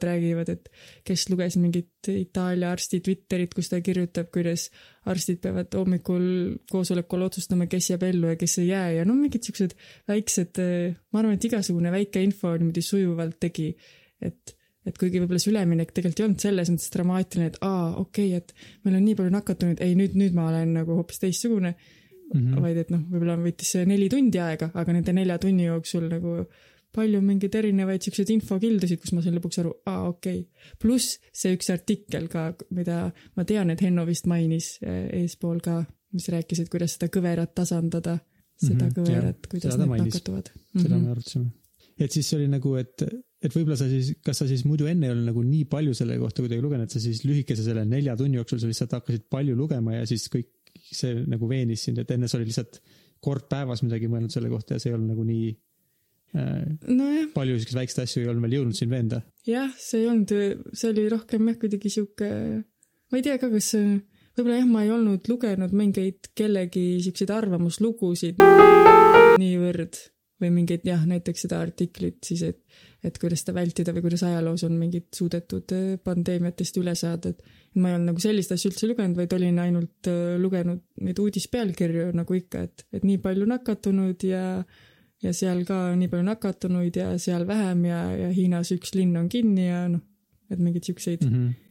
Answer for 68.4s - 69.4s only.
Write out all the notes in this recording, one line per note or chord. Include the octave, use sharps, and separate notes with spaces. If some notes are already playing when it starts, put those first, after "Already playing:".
Already playing: F3 G4 G#4
G#4
A4
A#4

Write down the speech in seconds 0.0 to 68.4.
räägivad, et kes luges mingit Itaalia arsti Twitterit, kus ta kirjutab, kuidas arstid peavad hommikul koosolekul otsustama, kes jääb ellu ja kes ei jää ja no mingid siuksed väiksed, ma arvan, et igasugune väike info niimoodi sujuvalt tegi, et et kuigi võib-olla see üleminek tegelikult ei olnud selles mõttes dramaatiline, et aa, okei okay,, et meil on nii palju nakatunuid, ei nüüd, nüüd ma olen nagu hoopis teistsugune mm. -hmm. vaid et noh, võib-olla võttis see neli tundi aega, aga nende nelja tunni jooksul nagu palju mingeid erinevaid siukseid infokildusid, kus ma sain lõpuks aru, aa okei okay.. pluss see üks artikkel ka, mida ma tean, et Henno vist mainis eh, eespool ka, mis rääkis, et kuidas seda kõverat tasandada, seda mm -hmm, kõverat, kuidas need nakatuvad. seda me arutasime. et siis see oli nagu, et, et võib-olla sa siis, kas sa siis muidu enne ei olnud nagu nii palju selle kohta kuidagi lugenud, et sa siis lühikese selle nelja tunni jooksul sa lihtsalt hakkasid palju lugema ja siis kõik see nagu veenis sind, et enne sa olid lihtsalt kord päevas midagi mõelnud selle kohta ja see ei olnud nagu nii nojah. palju siukseid väikseid asju ei olnud veel jõudnud sind veenda. jah, see ei olnud, see oli rohkem jah, kuidagi sihuke, ma ei tea ka, kas võib-olla jah, ma ei olnud lugenud mingeid kellegi siukseid arvamuslugusid